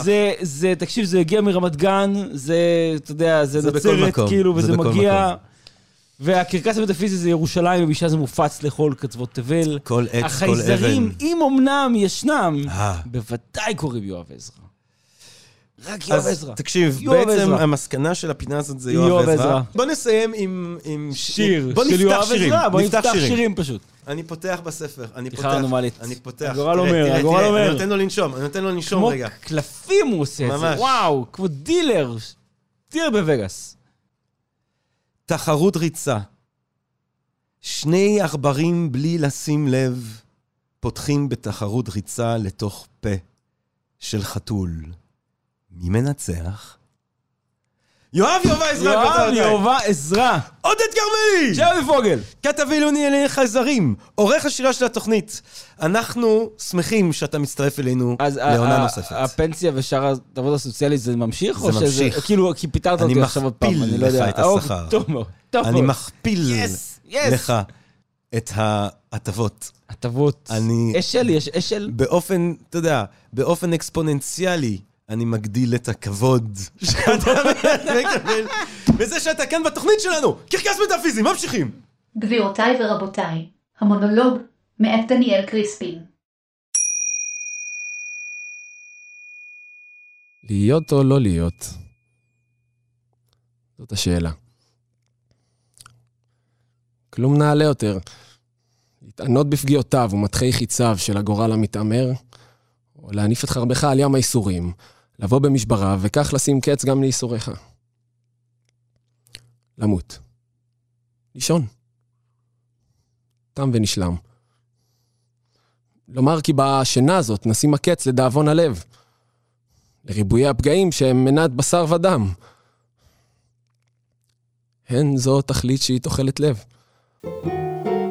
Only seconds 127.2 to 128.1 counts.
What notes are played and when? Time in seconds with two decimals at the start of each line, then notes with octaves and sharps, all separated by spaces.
127.24 A4 C5
127.43 D#3 F4 F#4
127.85 G3 F#4 A4 A#4 F5 F#5